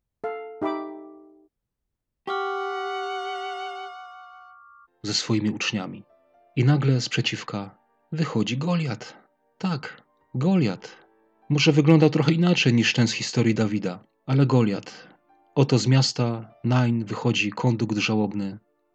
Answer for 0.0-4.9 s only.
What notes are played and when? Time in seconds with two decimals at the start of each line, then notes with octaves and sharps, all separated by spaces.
0.24 A4 F5
0.62 D#4 G4 E5 B5 D6
2.27 G4 F#5 C#6 D6 F6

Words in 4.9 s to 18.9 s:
ze swoimi uczniami. I nagle z przeciwka wychodzi Goliat. Tak, Goliat. Może wyglądał trochę inaczej niż ten z historii Dawida, ale Goliat. Oto z miasta Nain wychodzi kondukt żałobny.